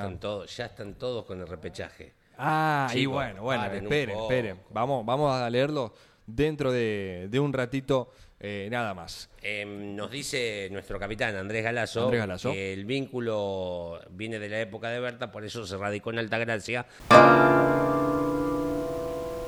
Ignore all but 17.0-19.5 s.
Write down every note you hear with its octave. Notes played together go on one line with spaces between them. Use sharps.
C#3 E3 A#3 D4 F4 D#5 D6